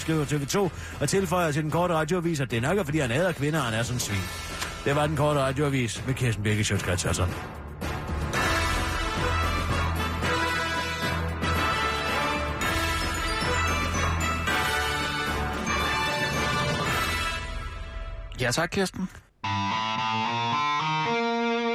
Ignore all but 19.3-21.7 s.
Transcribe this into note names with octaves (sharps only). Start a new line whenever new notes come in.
G2
A2
A2
A#2
D3
D#3
A#3